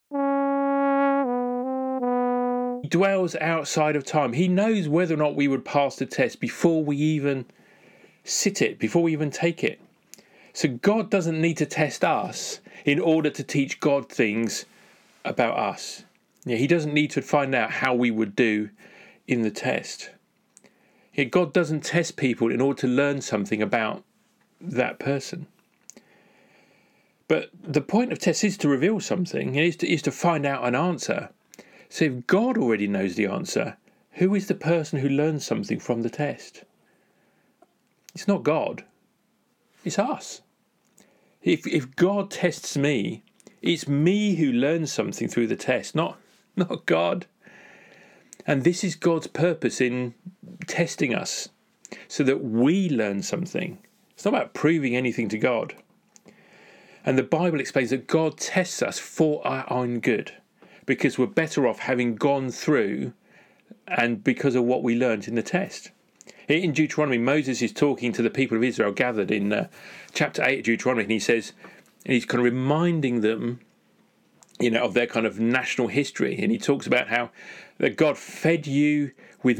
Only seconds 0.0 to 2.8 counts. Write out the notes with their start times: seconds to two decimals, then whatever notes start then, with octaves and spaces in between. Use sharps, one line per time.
0.14 C#4
1.25 B3
1.63 C4
2.00 B3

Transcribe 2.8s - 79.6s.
dwells outside of time. He knows whether or not we would pass the test before we even sit it, before we even take it. So God doesn't need to test us in order to teach God things about us. Yeah, he doesn't need to find out how we would do in the test. Yeah, God doesn't test people in order to learn something about that person. But the point of tests is to reveal something, is to, is to find out an answer. So if God already knows the answer, who is the person who learns something from the test? It's not God, it's us. If, if God tests me, it's me who learns something through the test, not, not God. And this is God's purpose in testing us, so that we learn something. It's not about proving anything to God. And the Bible explains that God tests us for our own good, because we're better off having gone through and because of what we learned in the test. In Deuteronomy, Moses is talking to the people of Israel gathered in uh, chapter 8 of Deuteronomy, and he says, and he's kind of reminding them, you know, of their kind of national history. And he talks about how that God fed you with